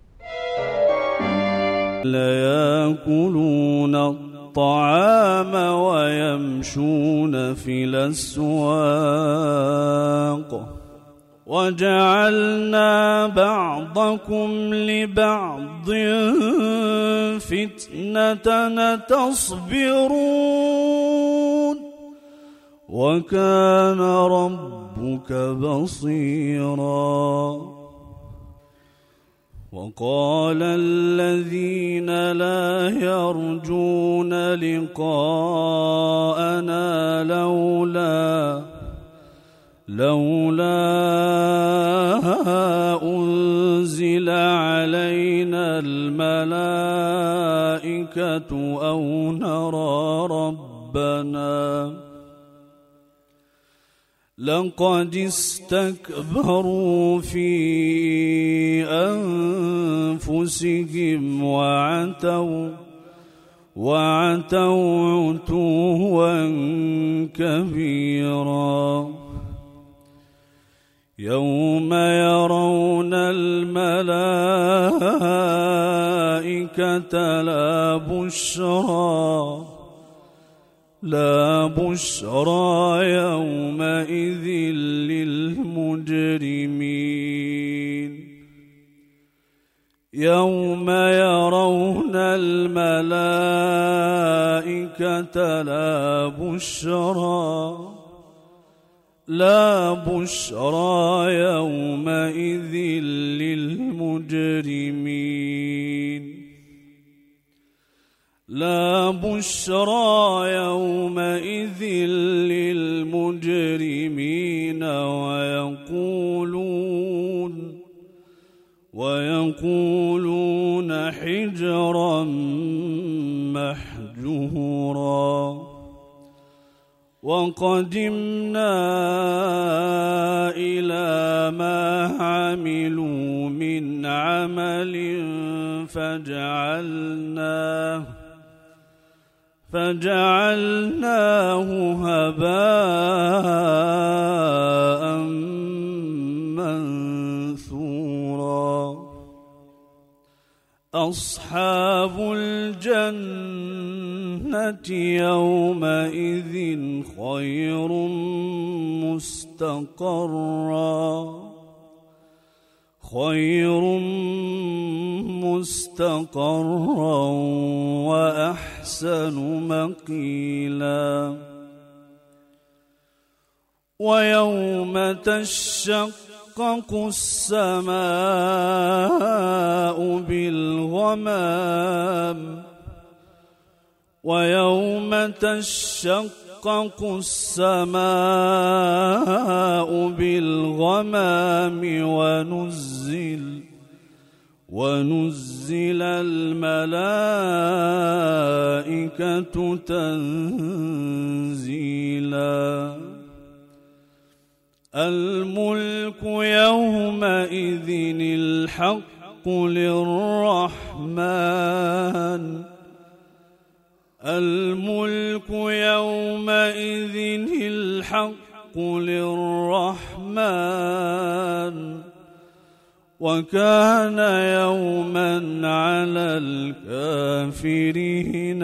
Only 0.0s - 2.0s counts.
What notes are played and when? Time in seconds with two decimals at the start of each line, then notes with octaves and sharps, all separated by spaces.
0.22 B4 E5 F5
0.57 G#3 D4 A#4
0.89 C#4 D#4 G4 C#6
1.19 G2 D5 F5 C7